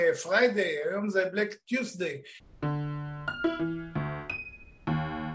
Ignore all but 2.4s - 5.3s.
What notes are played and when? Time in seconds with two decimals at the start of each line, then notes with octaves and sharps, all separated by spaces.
2.63 D3
3.28 F6
3.44 E4
3.59 E3
3.95 D2
4.30 D#7
4.87 D#2